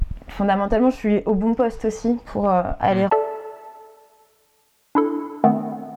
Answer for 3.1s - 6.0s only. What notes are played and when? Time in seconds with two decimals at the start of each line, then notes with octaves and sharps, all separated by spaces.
3.11 A4 D5 E5 A5
4.95 D4 E4 A4
5.44 D#3 A3 B3 C4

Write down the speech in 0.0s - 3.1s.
Fondamentalement, je suis au bon poste aussi pour euh, aller mm.